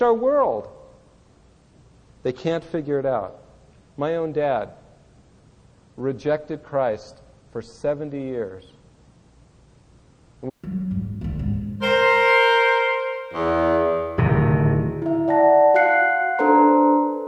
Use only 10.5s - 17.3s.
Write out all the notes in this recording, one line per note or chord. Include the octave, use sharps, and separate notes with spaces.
F#3
G#2
D2 D3
G#2
A#4 C5
E2
D1 C3 D#3
E4 E5
D5 F#5 A5 A#6
F#4 F5 F#5 F#6 C7 C#7
D4 A4 B4 C5 A#5 C6